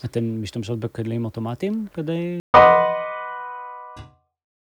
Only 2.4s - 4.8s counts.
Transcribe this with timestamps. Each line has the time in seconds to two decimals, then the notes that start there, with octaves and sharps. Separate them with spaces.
2.54 B4 D#5 F#5 C6 D6 D#6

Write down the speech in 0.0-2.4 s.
אתן משתמשות בכלים אוטומטיים כדי